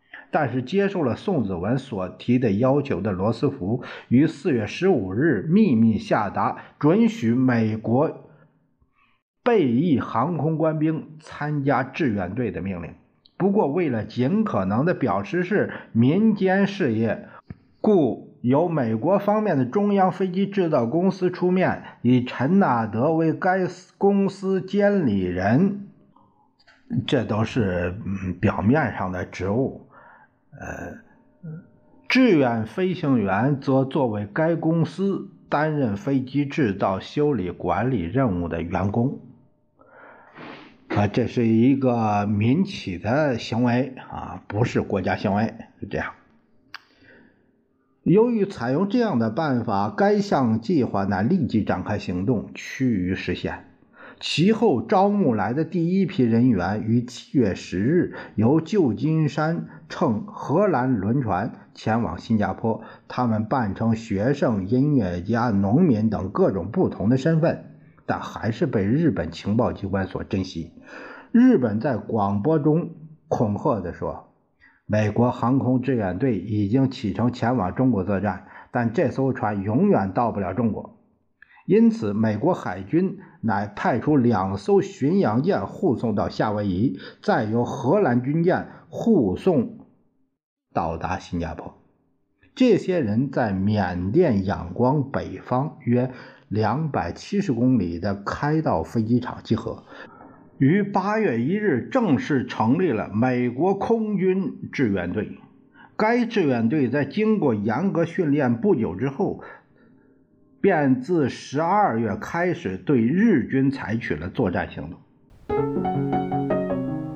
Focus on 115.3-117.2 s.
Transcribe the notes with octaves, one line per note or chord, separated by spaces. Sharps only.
G#4
C#3 A4
F#3
F#5
C#3
F#3 F#5
C#3 F#5
F#3 D#5
C3 C#5
D#3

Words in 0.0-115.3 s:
但是接受了宋子文所提的要求的罗斯福，于四月十五日秘密下达准许美国备役航空官兵参加志愿队的命令。不过，为了尽可能的表示是民间事业，故由美国方面的中央飞机制造公司出面，以陈纳德为该公司监理人。这都是表面上的职务。呃，志愿飞行员则作为该公司担任飞机制造、修理、管理任务的员工。啊，这是一个民企的行为啊，不是国家行为，是这样。由于采用这样的办法，该项计划呢立即展开行动，趋于实现。其后招募来的第一批人员于七月十日由旧金山乘荷兰轮船前往新加坡，他们扮成学生、音乐家、农民等各种不同的身份。但还是被日本情报机关所珍惜。日本在广播中恐吓地说：“美国航空志愿队已经启程前往中国作战，但这艘船永远到不了中国。因此，美国海军乃派出两艘巡洋舰护送到夏威夷，再由荷兰军舰护送到达新加坡。这些人在缅甸仰光北方约。”两百七十公里的开道飞机场集合，于八月一日正式成立了美国空军志愿队。该志愿队在经过严格训练不久之后，便自十二月开始对日军采取了作战行动。